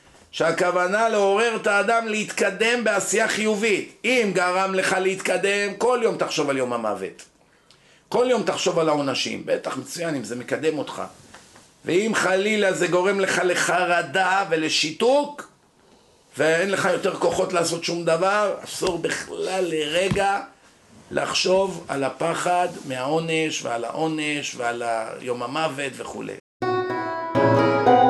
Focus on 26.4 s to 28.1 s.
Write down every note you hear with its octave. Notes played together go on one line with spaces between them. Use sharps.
F#4
E4
F2 A#2 C#3 C#4 E4
C#4 G#4 A#4
C4 B4 F#5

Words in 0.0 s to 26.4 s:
שהכוונה לעורר את האדם להתקדם בעשייה חיובית. אם גרם לך להתקדם, כל יום תחשוב על יום המוות. כל יום תחשוב על העונשים, בטח מצוין אם זה מקדם אותך. ואם חלילה זה גורם לך לחרדה ולשיתוק, ואין לך יותר כוחות לעשות שום דבר, אסור בכלל לרגע לחשוב על הפחד מהעונש ועל העונש ועל יום המוות וכולי.